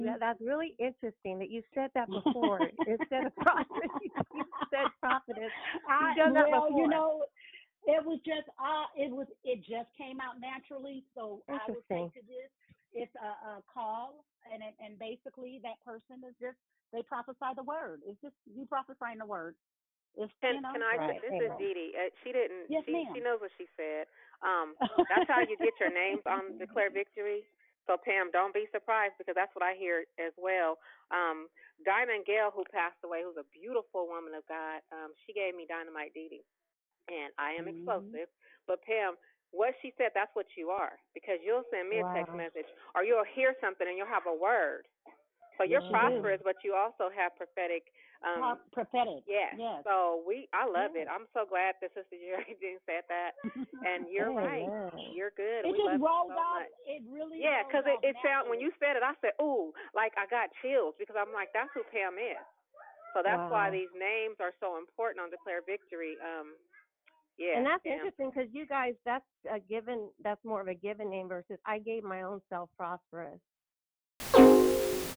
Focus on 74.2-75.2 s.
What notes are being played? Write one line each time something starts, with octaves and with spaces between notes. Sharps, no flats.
C4 D#4 F#4 G#4 A#4 C5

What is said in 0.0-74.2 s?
That, that's really interesting that you said that before instead of prophet. You said prophetess. You've done that well, before. you know, it was just uh it was it just came out naturally. So I would say to this, it's a, a call, and it, and basically that person is just they prophesy the word. It's just you prophesying the word. It's Can you know. can I? right. This is Dee Dee. Uh, she didn't. Yes, she ma'am. she knows what she said. Um, that's how you get your names on Declare Victory. So Pam, don't be surprised because that's what I hear as well. Um, Diamond Gale, who passed away, who's a beautiful woman of God, um, she gave me Dynamite Dee Dee, and I am Mhm. explosive. But Pam, what she said, that's what you are because you'll send me a text message or you'll hear something and you'll have a word. So you're Yes, you prosperous, but you also have prophetic. Um, Pro- prophetic. Yes. Yes. So we, I love it. I'm so glad that Sister Jerry Jean said that, and you're right. Amen. You're good. It we just rolled so off. much. It really Yeah, because it, it sound when you said it, I said, "Ooh," like I got chills because I'm like, that's who Pam is. So that's why these names are so important on Declare Victory. Um, yeah. and that's Pam. interesting because you guys, that's a given. That's more of a given name versus I gave my own self prosperous.